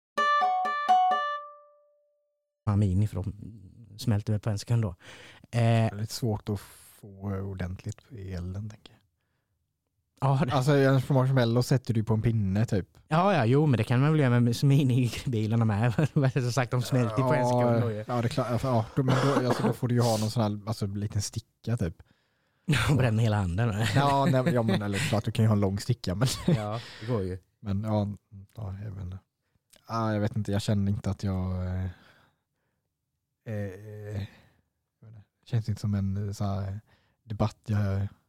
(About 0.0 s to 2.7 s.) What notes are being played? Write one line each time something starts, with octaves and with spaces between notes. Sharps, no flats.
D5
F#5 C#6
D5
F#5 C#6
D5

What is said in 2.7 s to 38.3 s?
här mini för de smälter väl på en sekund då. Eh, Det är lite svårt att få ordentligt i elden, tänker jag ja, det, Alltså en marshmallow sätter du på en pinne typ. ja, ja, jo men det kan man väl göra med minibilarna med. Som sagt, de smälter på en sekund. Ja, det är klart. Ja, då, men då, alltså, då får du ju ha någon sån här alltså, liten sticka typ. De bränner hela handen. Ja, nej, ja men eller klart du kan ju ha en lång sticka men, Ja, det går ju. men ja, ja jag vet inte. Ah, jag vet inte, jag känner inte att jag... Eh, eh, inte. känns inte som en eh, så här, debatt jag